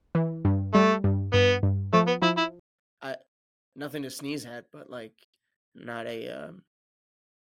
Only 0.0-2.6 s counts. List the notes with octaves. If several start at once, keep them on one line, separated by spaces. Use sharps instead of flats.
E3
G2
G3 A3
G2
G2 B3
G2
F3 A3
B3
F3 E4
E4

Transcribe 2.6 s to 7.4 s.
I nothing to sneeze at, but like not a um,